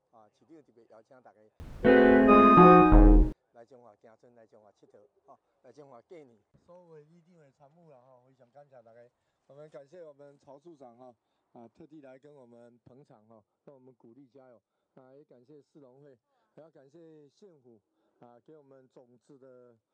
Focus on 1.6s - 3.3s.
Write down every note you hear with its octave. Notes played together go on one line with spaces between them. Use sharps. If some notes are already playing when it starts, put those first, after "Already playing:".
A3 C4 F#4 G#4 B4
G#3 F4 C5 D#6
F3 D#4 F#4 G#5
E1 G#2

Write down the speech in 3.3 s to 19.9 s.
来彰化行村，来彰化佚佗，吼，来彰化过年。所有一定的参与了哈，非常感谢大家。我们感谢我们曹处长哈，啊，特地来跟我们捧场哈，让我们鼓励加油。啊，也感谢市农会，还要感谢县府啊，给我们种子的